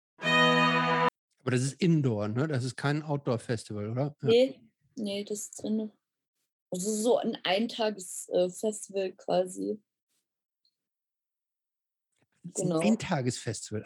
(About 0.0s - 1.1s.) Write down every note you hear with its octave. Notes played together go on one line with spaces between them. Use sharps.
E3 B3 D#5